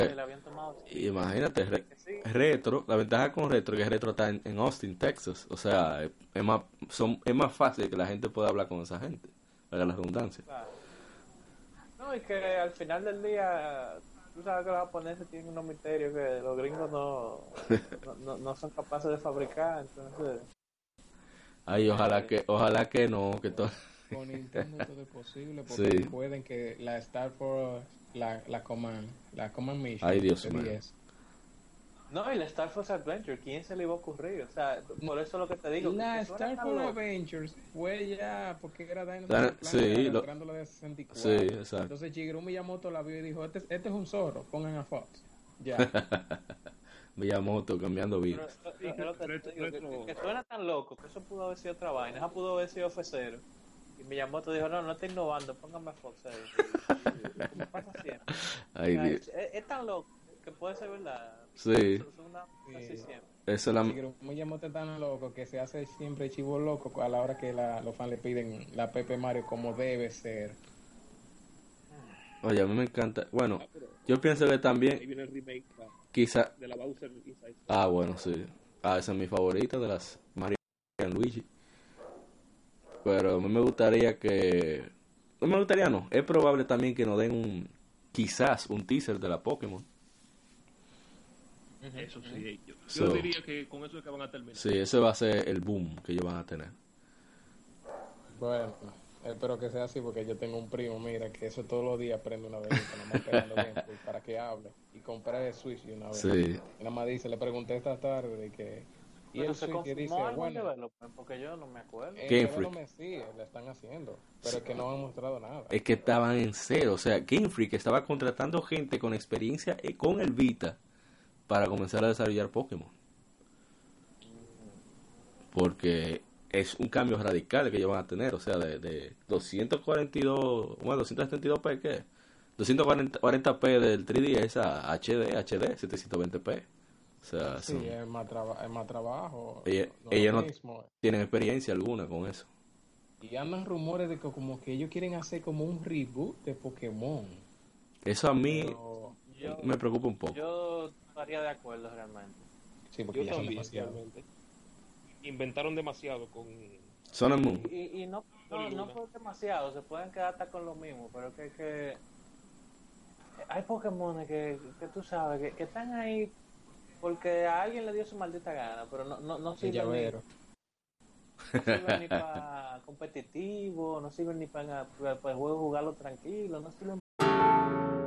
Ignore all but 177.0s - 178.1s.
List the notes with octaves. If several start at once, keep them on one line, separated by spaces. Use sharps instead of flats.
E2 C#3 F#3 A3 G4 A4
G4 A4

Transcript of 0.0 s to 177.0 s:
le habían tomado. Imagínate, re- sí. retro, la ventaja con retro es que retro está en, en Austin, Texas. O sea, es es más, son, es más fácil que la gente pueda hablar con esa gente. Para la redundancia. Claro. No, y que al final del día, tú sabes que los japoneses tienen unos misterios que los gringos no, no, no, no son capaces de fabricar, entonces... Ay, ojalá que, ojalá que no, que todo. Con Nintendo todo es posible porque Sí. recuerden que la Star Force, la, la Command, la Command Mission. Ay, Dios mío. 10, No, y la Star Force Adventure, ¿quién se le iba a ocurrir? O sea, por eso lo que te digo. La Star loco. Adventures fue ya porque era Dino La- Plan, sí, lo- entrando la de 64. Sí, exacto. Entonces Shigeru Miyamoto la vio y dijo, este, este es un zorro, pongan a Fox. Ya. Miyamoto cambiando Pero, vidas. pero, pero lo que digo, que- suena tan loco que eso pudo haber sido otra vaina, eso pudo haber sido F0. Y Miyamoto dijo, no, no está innovando, póngame a Fox. Como pasa siempre. Ay, O sea, Dios. es, es tan loco que puede ser verdad. Sí. Eso es una Sí. así. Eso la, es tan loco que se hace siempre chivo loco a la hora que la- los fans le piden la Pepe Mario como debe ser. Oye, a mí me encanta. Bueno, yo pienso que Ahí también, viene el remake ah, quizá. de la Bowser Inside. Ah, bueno, sí. Ah, esa es mi favorita de las Mario y Luigi. Pero a mí me gustaría que. No me gustaría, no. Es probable también que nos den un. Quizás un teaser de la Pokémon. Eso sí, yo, yo So- diría que con eso es que van a terminar. Sí, ese va a ser el boom que ellos van a tener. Bueno, espero que sea así porque yo tengo un primo, mira, que eso todos los días prende una vez, gameplay para que hable. Y compré el Switch de una vez. Sí. Y nada más dice, le pregunté esta tarde de que... Y Pero el se Switch dice, bueno, porque yo no me acuerdo. Game Freak. development sí, le están haciendo, pero es que no han mostrado nada. Es que estaban en cero. O sea, Game Freak estaba contratando gente con experiencia eh, con el Vita para comenzar a desarrollar Pokémon. Porque es un cambio radical que ellos van a tener. O sea, de, de 242, bueno, 272p, ¿qué? 240p del 3DS a HD, HD, 720p. O sea, Sí, son- es más, traba- es más trabajo. Ella- no es ella lo no- mismo. tienen experiencia alguna con eso. Y andan rumores de que como que ellos quieren hacer como un reboot de Pokémon. Eso a mí Pero- Yo, me preocupa un poco. yo estaría de acuerdo realmente. sí, porque Yo ya son también, realmente. Inventaron demasiado con... Moon. Y, y no, no, no por demasiado, se pueden quedar hasta con lo mismo, pero que, que hay Pokémon que, que tú sabes que, que están ahí porque a alguien le dio su maldita gana, pero no, no, no sirven ni, no sirven ni para competitivo, no sirven ni para, para el juego jugarlo tranquilo, no sirven